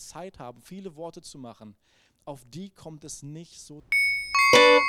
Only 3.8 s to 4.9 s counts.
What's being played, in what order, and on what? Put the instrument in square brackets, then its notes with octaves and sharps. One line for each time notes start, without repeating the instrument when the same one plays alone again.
[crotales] C#7
C#6 C7
[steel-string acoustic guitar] D4 B4